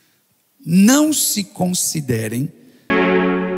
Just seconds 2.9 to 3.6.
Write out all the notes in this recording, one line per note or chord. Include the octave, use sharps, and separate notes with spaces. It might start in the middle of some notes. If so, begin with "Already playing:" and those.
Already playing: F#3 A3 C#4